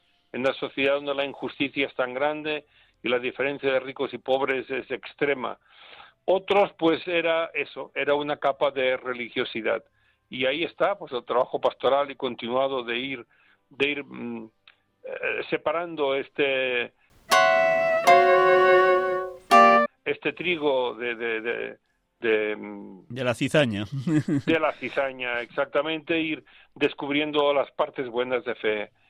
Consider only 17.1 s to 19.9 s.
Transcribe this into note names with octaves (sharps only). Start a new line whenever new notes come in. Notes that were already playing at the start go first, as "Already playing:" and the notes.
C#5 E5 F#5 C6
F#4 C5 C#5 F5 C6
A#3 F4 G4 D5